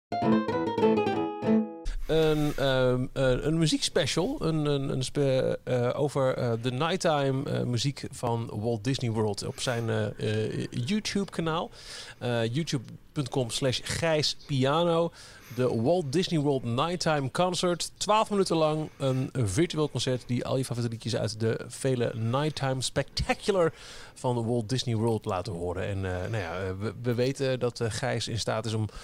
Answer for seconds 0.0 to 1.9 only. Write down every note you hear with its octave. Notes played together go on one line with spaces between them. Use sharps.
F5
C3 E3 A3
C5
A#4
E2 B4
A#4
A#4
C3 E3 A3 A4
G#4
G4
E2 G#4
C3 E3 A3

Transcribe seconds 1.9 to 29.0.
een, ehm, een, muziekspecial een, een, een over de nighttime muziek van Walt Disney World op zijn YouTube kanaal. Eh, YouTube.com slash Gijs Piano. De Walt Disney World Nighttime Concert. 12 minuten lang een, virtueel concert die al je favoriete liedjes uit de vele Nighttime Spectacular van de Walt Disney World laten horen. En eh, nou ja, eh, we, we weten dat eh, Gijs in staat is om